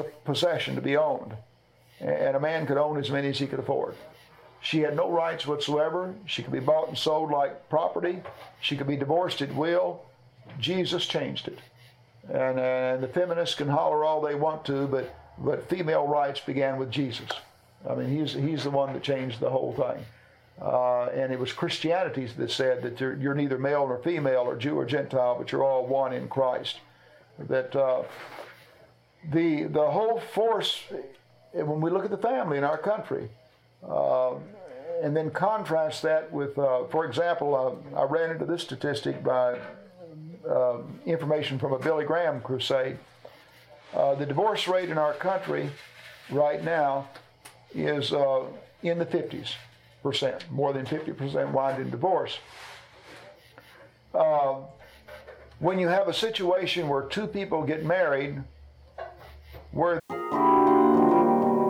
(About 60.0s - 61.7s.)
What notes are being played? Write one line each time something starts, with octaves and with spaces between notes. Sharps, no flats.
G#4 A#4 F5
D3 E4 F#4 G4
A#3 F#5 C6
D#3 F3
G3 A#3
B2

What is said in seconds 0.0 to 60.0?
possession to be owned, and a man could own as many as he could afford. She had no rights whatsoever. She could be bought and sold like property. She could be divorced at will. Jesus changed it. And, and the feminists can holler all they want to, but, but female rights began with Jesus. I mean, he's, he's the one that changed the whole thing. Uh, and it was Christianity that said that you're, you're, neither male nor female or Jew or Gentile, but you're all one in Christ. That uh, the the whole force, when we look at the family in our country, uh, and then contrast that with, uh, for example, uh, I ran into this statistic by uh, information from a Billy Graham crusade. the divorce rate in our country right now is in the 50s percent. More than 50% wind in divorce. Uh, when you have a situation where two people get married, where